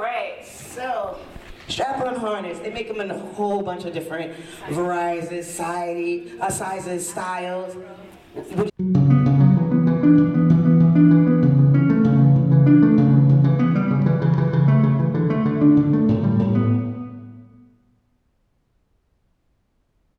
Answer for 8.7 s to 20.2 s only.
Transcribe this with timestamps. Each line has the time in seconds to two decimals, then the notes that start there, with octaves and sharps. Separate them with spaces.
8.79 F#3
8.94 C#3
9.10 B3
9.26 C#3
9.40 F#3
9.57 E3
9.71 B3
9.87 E3
10.03 D4
10.18 E3
10.34 B3
10.50 E3
10.65 B3
10.80 E3
10.95 D4
11.11 E3
11.27 B3
11.42 C#3
11.59 E3
11.74 C#4
11.90 A3
12.04 C#3
12.21 E3
12.36 C#3
12.51 E3
12.66 D4
12.83 A3
12.98 C#3
13.14 E3
13.29 C#3
13.44 E3
13.59 B3
13.75 G3
13.91 C#3
14.06 E3
14.22 C#3
14.38 E3
14.53 C#3
14.68 A3
14.83 C#3
14.99 E3
15.14 D3
15.30 A3
15.45 D3
15.61 D4
15.77 D3
15.93 A3
16.09 A2
16.23 G3
16.39 A2
16.55 B3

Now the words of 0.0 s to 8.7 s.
right, so strap-on harness. They make them in a whole bunch of different varieties, sizes, uh, sizes, styles. Would